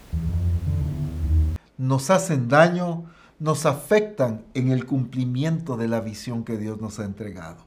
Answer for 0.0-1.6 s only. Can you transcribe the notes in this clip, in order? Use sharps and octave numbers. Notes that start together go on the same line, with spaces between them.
E2
F2
D3
E2
D#2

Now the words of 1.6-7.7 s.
nos hacen daño, nos afectan en el cumplimiento de la visión que Dios nos ha entregado.